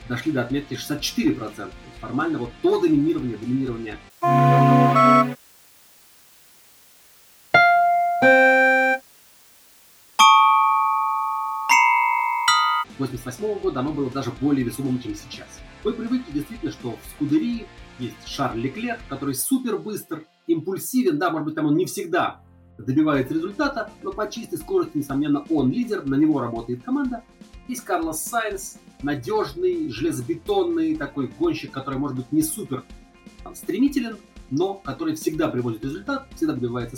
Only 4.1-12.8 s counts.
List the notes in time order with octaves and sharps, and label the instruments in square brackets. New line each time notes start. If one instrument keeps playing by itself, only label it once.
[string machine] C#3 B3 [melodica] F4
[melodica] E5 C#6
[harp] F5
[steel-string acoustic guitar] C4 [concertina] G5
[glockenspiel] A5 C#6 D#6 D7
A#5 B5 C7 C#7 E7
D#6 F6 B6 F#7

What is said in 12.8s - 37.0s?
88 года, оно было даже более весомым, чем сейчас. Мы привыкли действительно, что в Скудерии есть Шарль Леклер, который супер быстр, импульсивен, да, может быть, там он не всегда добивается результата, но по чистой скорости, несомненно, он лидер, на него работает команда. Есть Карлос Сайнс, надежный, железобетонный такой гонщик, который, может быть, не супер там, стремителен, но который всегда приводит результат, всегда добивается